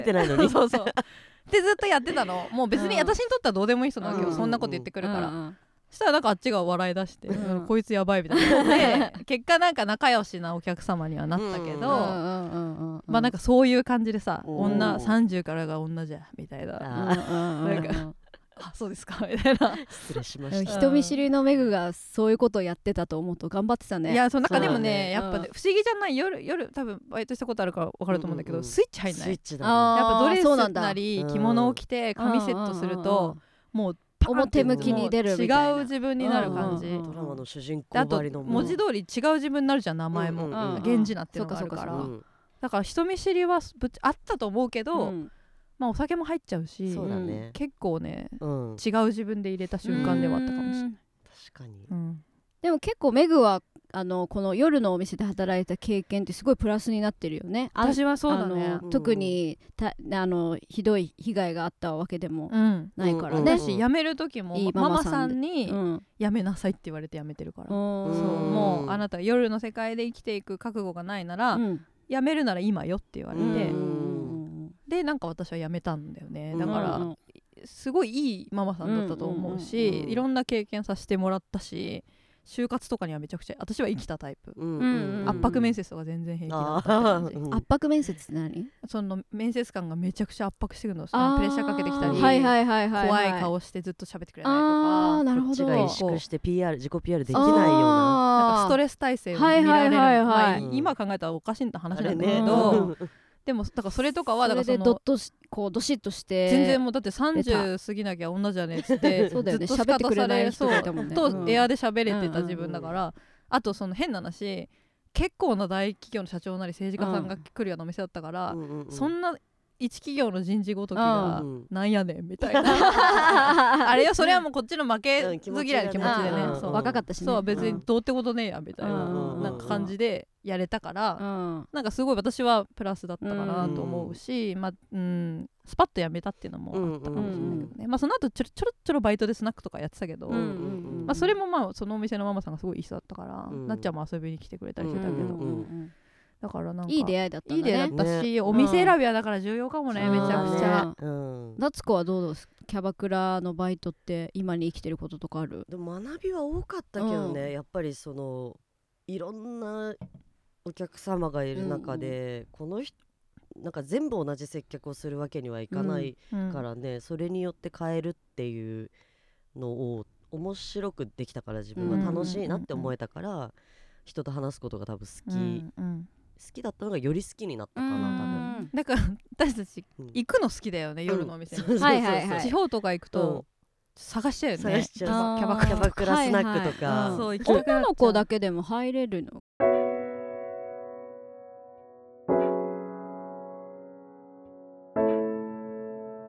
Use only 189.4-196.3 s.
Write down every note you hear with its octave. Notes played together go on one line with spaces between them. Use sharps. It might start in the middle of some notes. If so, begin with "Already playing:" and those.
B3 F#4 C#5 E5
F#3 C#4 G#4 B4 E5
A3 E4 A4 C#5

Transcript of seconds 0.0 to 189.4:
喋ってないのに。そうそう。でずっとやってたの。もう別にうん。私にとってはどうでもいい人なわけよ、うん。そんなこと言ってくるから、うんうんそしたらなんかあっちが笑い出して、うん。うんこいつやばいみたいにな 結果なんか仲良しなお客様にはなったけど、まあなんかそういう感じでさ、うん女30からが女じゃみたいな、あそうですかみたいな。失礼しました。人見知りのメグがそういうことをやってたと思うと頑張ってたね。いやそうなんかでもねね。やっぱね、不思議じゃない夜夜多分バイトしたことあるから分かると思うんだけど、うん。うんスイッチ入んない。スイッチだあーやっぱドレそうなんだ。スなりうん。着物を着て髪セットすると、もう表向きに出るみたいな。違う自分になる感じ、うんうんうん。ドラマの主人であと文字通り違う自分になるじゃん名前も、うん源氏名っていうのがあるから、だから人見知りはぶっあったと思うけど、うん。まあお酒も入っちゃうしそうだね。結構ねうん。違う自分で入れた瞬間ではあったかもしれない、確かに。うん。でも結構メグはあのこの夜のお店で働いた経験ってすごいプラスになってるよね。あ私はそうだね。特にたあのひどい被害があったわけでもうん。ないからうんね。だし辞める時もいいママさんんにうん。辞めなさいって言われて辞めてるから、うん。そううんもうあなた夜の世界で生きていく覚悟がないなら、うん。辞めるなら今よって言われて、うん。でなんか私は辞めたんだよね。だから、うんすごいいいママさんだったと思うし、いろんな経験させてもらったし就活とかにはめちゃくちゃ私は生きたタイプ、うんうんうん圧迫面接とか全然平気だったってあ感じーうん。圧迫面接って何？その面接官がめちゃくちゃ圧迫してくるの。プレッシャーかけてきたり、はいはいはいはい怖はい。顔してずっと喋ってくれないとあかーなるほど。こっちが萎縮して PR 自己 PR できないような。なんかストレレス耐性を見られる、はいはいはいはい。今考えたらおかしいんだ話なんだけど、うん でもだからそれとかはだからそれでドッとしこうどしっとして全然もうだって30過ぎなきゃ女じゃねえっつってそうだよね。ずっと仕方喋ってくれない人されそううんとエアで喋れてた自分だから、あとその変な話結構な大企業の社長なり政治家さんが来るようなお店だったから、うんうんうん。そんな一企業の人事ごときがうん。なんやねんみたいな。あれよそれはもうこっちの負けず嫌いの気持ちでね、うん。そう。若かったしね。そう別にどうってことねえやみたいな,、うんなんか感じでやれたから、うん。なんかすごい私はプラスだったかなと思うし、まあうん、スパッと辞めたっていうのもあったかもしれないけどね、まあ、その後ちょろちょろちょろバイトでスナックとかやってたけど、うんうんうんまあ、それもまあそのお店のママさんがすごいいい人だったから、うん。なっちゃんも遊びに来てくれたりしてたけど、うんうんうんだからなんかいい出会いだったんだいい出会いねだったし、ねお店選びはだから重要かもね、うん。めちゃくちゃ。うん。夏子はどうです？キャバクラのバイトって今に生きてることとかある？でも学びは多かったけどね、やっぱりそのいろんなお客様がいる中で、この人なんか全部同じ接客をするわけにはいかないうん。からね、それによって変えるっていうのを面白くできたから自分は楽しいなって思えたから、人と話すことが多分好き、きだったのがより好きになったかなうん。だから私たち多分、うん。行くの好きだよね、夜のお店に、そうそうそうはいはい。はい地方とか行くと、探しちゃうよね。探しちゃう。あー。キャバクラキャバクラスナックとか、はいはい女の子だけでも入れるの？